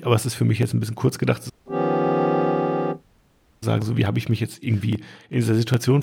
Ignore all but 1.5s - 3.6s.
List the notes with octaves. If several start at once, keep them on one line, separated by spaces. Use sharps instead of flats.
D#3 F3 B3 C#4 G4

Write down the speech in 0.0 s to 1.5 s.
aber es ist für mich jetzt ein bisschen kurz gedacht zu